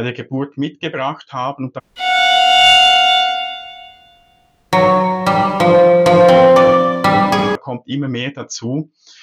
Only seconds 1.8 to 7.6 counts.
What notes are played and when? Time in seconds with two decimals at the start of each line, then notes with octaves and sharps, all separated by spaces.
1.99 F5 F#5
4.73 F#3
5.26 G3
5.60 F3
6.06 F3
6.28 C4
6.56 D5
7.04 G3
7.32 G#4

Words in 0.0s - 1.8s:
der Geburt mitgebracht haben. Und da